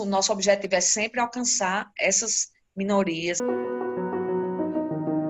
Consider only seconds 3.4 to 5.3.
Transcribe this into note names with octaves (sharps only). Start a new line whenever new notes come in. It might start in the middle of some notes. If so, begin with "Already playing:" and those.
Already playing: B3
F#4
B3
F#4
F#3
F#4
F#3
F#3
D#4
D#4
D#3
D#3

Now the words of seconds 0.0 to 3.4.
nosso objetivo é sempre alcançar essas minorias,